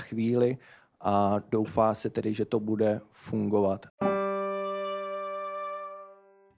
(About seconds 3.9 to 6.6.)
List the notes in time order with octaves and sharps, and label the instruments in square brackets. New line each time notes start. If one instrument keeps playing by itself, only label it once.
[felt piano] G3 [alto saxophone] D5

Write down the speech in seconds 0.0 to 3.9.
chvíli a doufá se tedy, že to bude fungovat